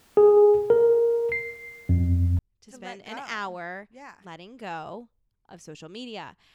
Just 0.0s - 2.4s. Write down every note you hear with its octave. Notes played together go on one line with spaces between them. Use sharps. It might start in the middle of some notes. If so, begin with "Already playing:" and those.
G#4
A#4
C7
F2